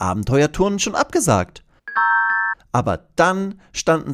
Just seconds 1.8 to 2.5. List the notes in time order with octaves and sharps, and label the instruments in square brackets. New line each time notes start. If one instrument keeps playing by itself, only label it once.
[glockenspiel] G#6
A#5 C#6 E6 G6 A6
A6